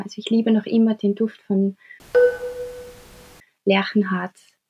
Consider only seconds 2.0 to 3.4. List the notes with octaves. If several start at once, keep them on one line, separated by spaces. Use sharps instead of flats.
B4